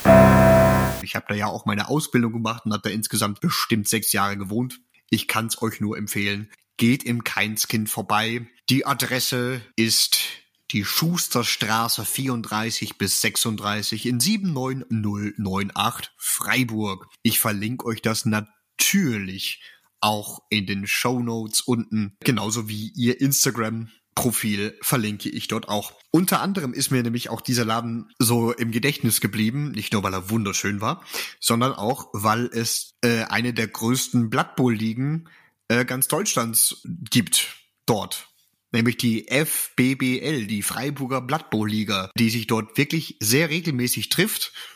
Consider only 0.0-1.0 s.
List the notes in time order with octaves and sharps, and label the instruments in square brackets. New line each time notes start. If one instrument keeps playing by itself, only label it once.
[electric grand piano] G1 C2 E5